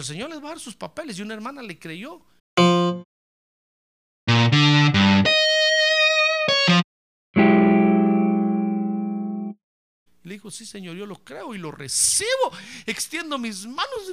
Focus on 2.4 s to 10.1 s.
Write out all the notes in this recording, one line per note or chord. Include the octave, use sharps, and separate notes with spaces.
F3
A#2
D3
G2
D#5
C#5
F3
F#3 G#3 E4 G4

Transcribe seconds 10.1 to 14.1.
Y le dijo, sí, Señor, yo lo creo y lo recibo. Extiendo mis manos